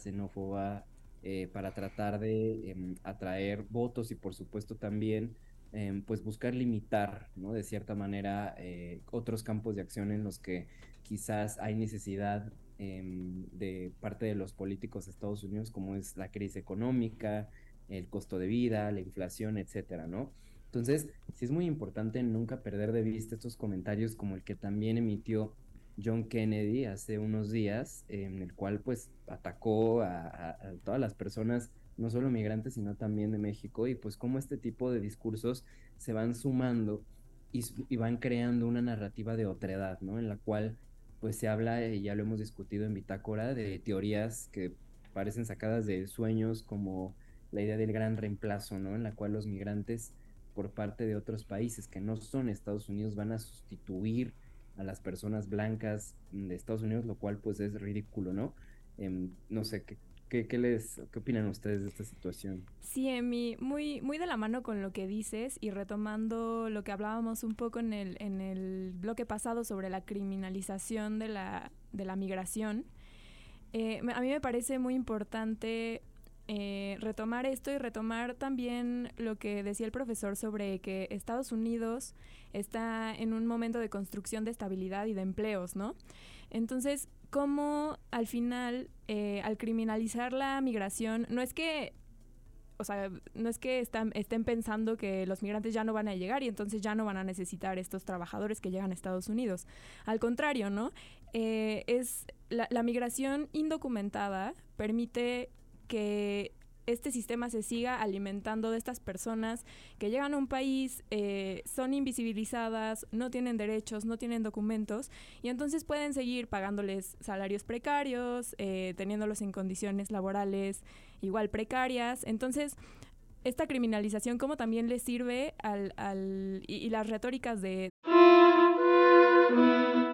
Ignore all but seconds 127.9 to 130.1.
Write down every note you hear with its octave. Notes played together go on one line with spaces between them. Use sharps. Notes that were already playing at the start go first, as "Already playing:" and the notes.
E4 F4
F4 B4
B3 E4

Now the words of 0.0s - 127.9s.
xenófoba, eh, para tratar de em, atraer votos y por supuesto también em, pues buscar limitar, ¿no? De cierta manera, eh, otros campos de acción en los que quizás hay necesidad em, de parte de los políticos de Estados Unidos, como es la crisis económica, el costo de vida, la inflación, etcétera, ¿no? Entonces, sí es muy importante nunca perder de vista estos comentarios como el que también emitió John Kennedy hace unos días, en el cual pues atacó a, todas las personas, no solo migrantes, sino también de México, y pues cómo este tipo de discursos se van sumando y, y, van creando una narrativa de otredad, ¿no? En la cual pues se habla, y ya lo hemos discutido en Bitácora, de teorías que parecen sacadas de sueños como la idea del gran reemplazo, ¿no? En la cual los migrantes por parte de otros países que no son Estados Unidos van a sustituir a las personas blancas de Estados Unidos, lo cual pues es ridículo, ¿no? Em, no sé, ¿qué, qué, les, ¿qué opinan ustedes de esta situación? Sí, Emi, muy, muy de la mano con lo que dices y retomando lo que hablábamos un poco en el, en el bloque pasado sobre la criminalización de la, de la migración, eh, a mí me parece muy importante eh, retomar esto y retomar también lo que decía el profesor sobre que Estados Unidos está en un momento de construcción de estabilidad y de empleos, ¿no? Entonces, ¿cómo al final, eh, al criminalizar la migración, no es que o sea, no es que están, estén pensando que los migrantes ya no van a llegar y entonces ya no van a necesitar estos trabajadores que llegan a Estados Unidos. Al contrario, ¿no? Eh, es la, la migración indocumentada permite que este sistema se siga alimentando de estas personas que llegan a un país, eh, son invisibilizadas, no tienen derechos, no tienen documentos y entonces pueden seguir pagándoles salarios precarios, eh, teniéndolos en condiciones laborales igual precarias. Entonces, esta criminalización como también le sirve al, al y, las retóricas de,